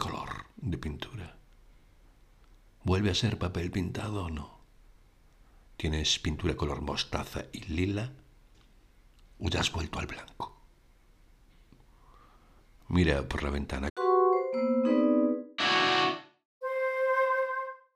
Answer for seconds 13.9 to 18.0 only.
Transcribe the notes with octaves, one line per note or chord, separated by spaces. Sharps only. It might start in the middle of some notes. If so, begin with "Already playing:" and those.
F#4 G4 B4 F#5 C6 C#6
C5
A#3 B3 C5 E6
B3 C4 D#4 G#4 B4 D5
D4 E4 F#4
C5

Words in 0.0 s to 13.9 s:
color de pintura? ¿Vuelve a ser papel pintado o no? ¿Tienes pintura color mostaza y lila? ¿O ya has vuelto al blanco? Mira por la ventana